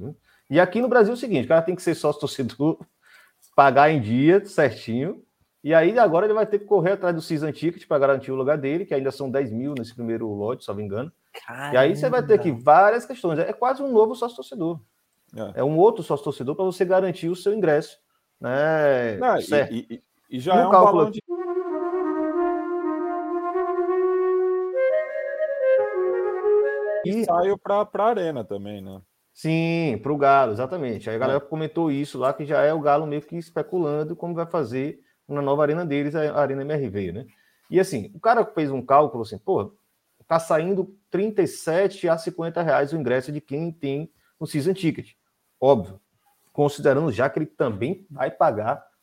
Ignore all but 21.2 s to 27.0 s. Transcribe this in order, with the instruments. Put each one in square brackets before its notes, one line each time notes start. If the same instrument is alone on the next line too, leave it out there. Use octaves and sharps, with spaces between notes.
[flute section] F4
F#4
F4
F#4
F4
D#4
F4
F#4
D#4
D#4
F4
D#4
F4
F4
F4
F#4
F4
F4
F#4
C5
D#5
C#5
C#5
D#5
C#5
C5
G#4
F#4
A#4
G#4
F#4
G#4
C#5
D#5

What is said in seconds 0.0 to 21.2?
Né? E aqui no Brasil é o seguinte: o cara tem que ser sócio torcedor, pagar em dia certinho. E aí agora ele vai ter que correr atrás do Season Ticket para garantir o lugar dele, que ainda são 10 mil nesse primeiro lote, se não me engano. Caramba. E aí você vai ter que várias questões. É quase um novo sócio torcedor. É, é um outro sócio torcedor para você garantir o seu ingresso né? Não, e, e, e, já é um balão aqui...